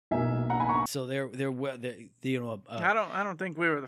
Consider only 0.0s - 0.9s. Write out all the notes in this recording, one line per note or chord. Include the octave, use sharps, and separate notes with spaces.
B1 B2 A#3 D#4 E5 G#5
F#5 A#5
G#5 B5
A#5 C#6